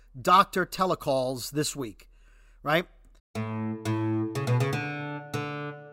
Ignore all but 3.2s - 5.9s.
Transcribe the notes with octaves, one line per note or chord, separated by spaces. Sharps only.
A2
A2
C#3
B2
C#3
D3
D3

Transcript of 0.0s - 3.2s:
doctor telecalls this week, right?